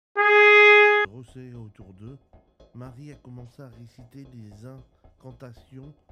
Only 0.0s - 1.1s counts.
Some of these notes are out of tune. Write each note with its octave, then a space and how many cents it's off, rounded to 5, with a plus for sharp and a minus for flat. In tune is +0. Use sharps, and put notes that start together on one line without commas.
G#4 +5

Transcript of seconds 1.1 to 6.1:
resserrer autour d'eux, Marie a commencé à réciter des incantations